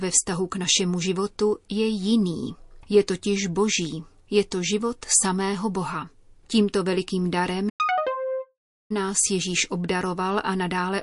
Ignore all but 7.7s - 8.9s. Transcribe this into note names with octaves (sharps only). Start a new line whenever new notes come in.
D#6
F#5
D#5
C5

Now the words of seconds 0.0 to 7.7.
ve vztahu k našemu životu je jiný. Je totiž boží. Je to život samého Boha. Tímto velikým darem